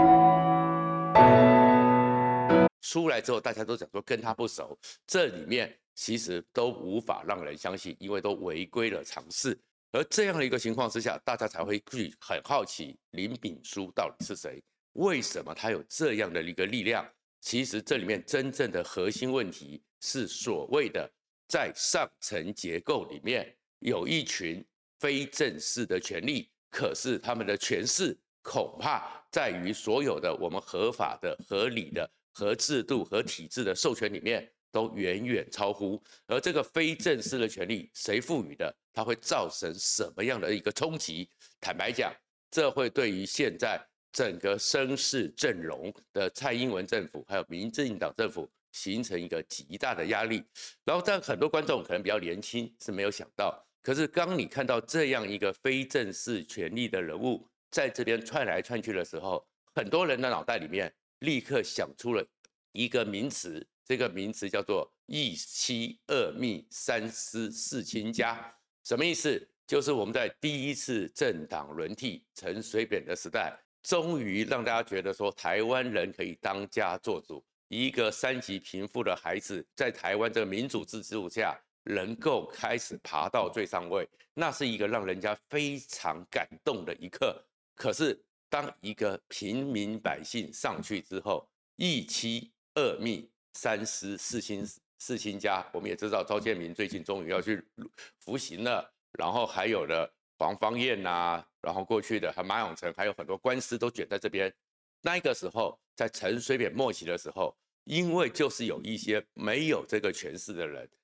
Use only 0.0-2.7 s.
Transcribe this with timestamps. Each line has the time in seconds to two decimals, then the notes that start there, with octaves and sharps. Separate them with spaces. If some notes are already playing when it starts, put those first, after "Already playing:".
Already playing: E3 C#4 E4 F#5 B5
1.15 B2 B3 A4 C#5 E5 A5
2.49 F#3 B3 E4 B4